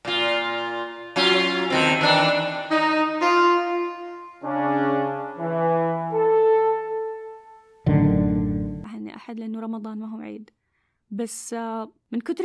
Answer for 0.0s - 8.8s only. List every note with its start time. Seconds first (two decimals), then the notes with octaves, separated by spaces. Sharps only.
0.05 A#2 F4
1.16 F#3 C#4 F4
1.70 D#2 D#3 C4
2.01 D#3 E3 D4
2.71 D#4
3.22 F4
4.44 C#3 C#4 D4
5.39 E3
6.13 A4
7.86 A1 F#2 D3 D#3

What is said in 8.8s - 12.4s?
أهنئ أحد لأنه رمضان ما هو عيد. بس آه، من كتر